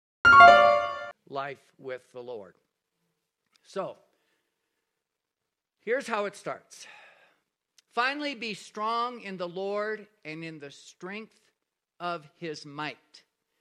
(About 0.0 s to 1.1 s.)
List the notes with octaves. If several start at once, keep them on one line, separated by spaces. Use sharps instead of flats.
F6
C#6
F5
D5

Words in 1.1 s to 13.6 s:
life with the Lord. So, here's how it starts. Finally, be strong in the Lord and in the strength of his might.